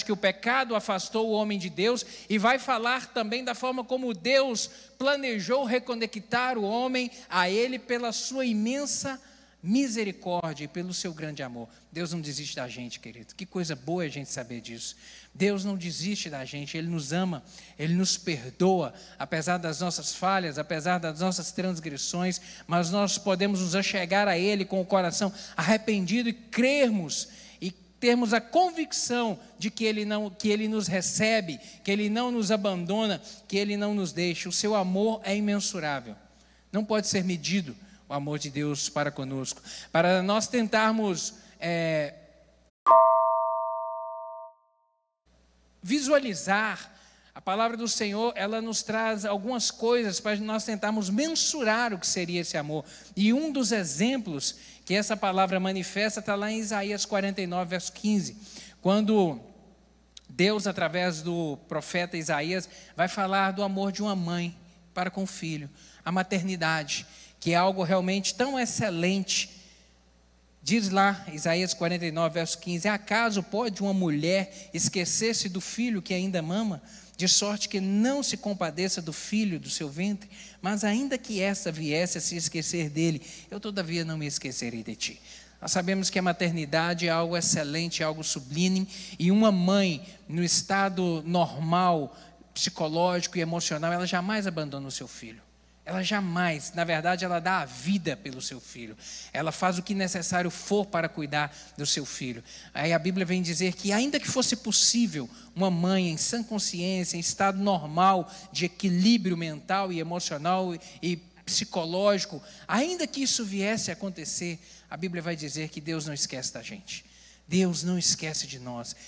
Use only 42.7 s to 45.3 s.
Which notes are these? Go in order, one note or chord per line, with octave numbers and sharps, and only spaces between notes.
E5 A#5 C6 D6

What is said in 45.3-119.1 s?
visualizar a palavra do Senhor, ela nos traz algumas coisas para nós tentarmos mensurar o que seria esse amor. E um dos exemplos que essa palavra manifesta está lá em Isaías 49, verso 15, quando Deus, através do profeta Isaías, vai falar do amor de uma mãe para com o filho, a maternidade, que é algo realmente tão excelente Diz lá, Isaías 49, verso 15: Acaso pode uma mulher esquecer-se do filho que ainda mama, de sorte que não se compadeça do filho do seu ventre? Mas ainda que essa viesse a se esquecer dele, eu todavia não me esquecerei de ti. Nós sabemos que a maternidade é algo excelente, é algo sublime, e uma mãe, no estado normal, psicológico e emocional, ela jamais abandona o seu filho. Ela jamais, na verdade, ela dá a vida pelo seu filho. Ela faz o que necessário for para cuidar do seu filho. Aí a Bíblia vem dizer que, ainda que fosse possível, uma mãe em sã consciência, em estado normal de equilíbrio mental e emocional e psicológico, ainda que isso viesse a acontecer, a Bíblia vai dizer que Deus não esquece da gente. Deus não esquece de nós.